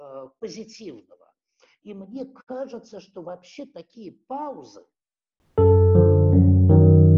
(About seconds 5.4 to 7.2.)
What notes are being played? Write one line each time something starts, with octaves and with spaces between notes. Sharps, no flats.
F#2 A4
D3 F3
F#2
D#3 F#3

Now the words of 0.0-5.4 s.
позитивного. И мне кажется, что вообще такие паузы,